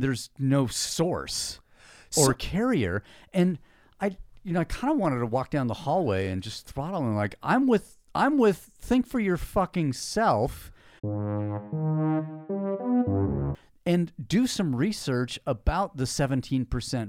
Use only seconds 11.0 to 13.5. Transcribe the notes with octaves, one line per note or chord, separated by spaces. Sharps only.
G#2
D#3
G3
B3
G2
C#2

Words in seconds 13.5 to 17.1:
And do some research about the 17%